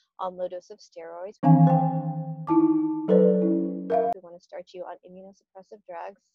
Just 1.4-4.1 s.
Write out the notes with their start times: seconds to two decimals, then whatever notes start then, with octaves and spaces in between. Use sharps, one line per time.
1.43 D#3 E3 C4 D4 F5 G#5
1.67 C5 G5
2.47 D#4 E4 A5 D6
3.08 F#3 A4 B4 C5 D5
3.42 C#4 E4
3.90 A#4 E5 F5